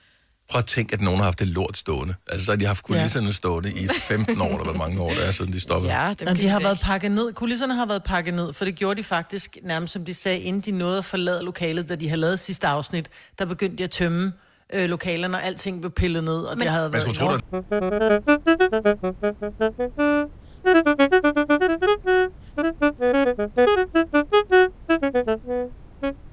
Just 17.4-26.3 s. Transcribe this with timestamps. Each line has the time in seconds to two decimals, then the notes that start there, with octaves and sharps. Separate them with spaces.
17.53 F#3
17.71 G#3
17.81 F#3
17.90 G#3
18.00 A3
18.10 G#3
18.28 D4
18.47 E4
18.60 F#4
18.72 A3
18.85 G#3
19.03 F#3
19.23 G#3
19.42 G#3
19.60 A3
19.79 B3
19.98 D4
20.66 F#4
20.74 E4
20.86 D4
20.99 C#4
21.12 F#4
21.24 D4
21.36 D4
21.49 D4
21.61 F#4
21.68 E4
21.82 F#4
21.87 G#4
22.06 F#4
22.58 D4
22.63 E4
22.82 D4
23.01 B3
23.13 C#4
23.25 B3
23.39 G#3
23.58 B3
23.66 G#4
23.76 F#4
23.95 E4
24.14 D4
24.33 G#4
24.52 F#4
24.89 E4
25.03 C#4
25.15 B3
25.27 A3
25.46 B3
26.03 C#4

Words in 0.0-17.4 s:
Prøv at tænke, at nogen har haft det lort stående. Altså, så har de haft kulisserne ja. stående i 15 år, eller hvor mange år det er, siden de stoppede. Ja, Jamen, de har været pakket ned. Kulisserne har været pakket ned, for det gjorde de faktisk nærmest, som de sagde, inden de nåede at forlade lokalet, da de havde lavet sidste afsnit. Der begyndte de at tømme øh, lokalerne, og alting blev pillet ned, og Men- det havde Man skulle tro, at